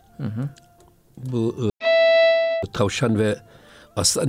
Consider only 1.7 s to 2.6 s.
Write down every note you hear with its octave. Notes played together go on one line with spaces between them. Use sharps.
E5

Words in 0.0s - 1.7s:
Hı hı. Bu